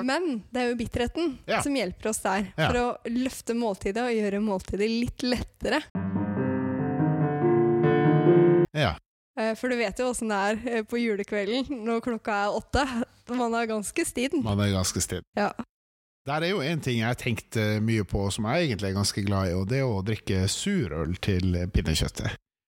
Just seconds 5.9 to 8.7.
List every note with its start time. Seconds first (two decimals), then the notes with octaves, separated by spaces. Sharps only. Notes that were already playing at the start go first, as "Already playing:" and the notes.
5.95 G2
6.16 G#2
6.37 C3
6.79 D3
6.99 D#3
7.21 D3
7.41 A#2
7.83 D3
8.05 D#3
8.26 F3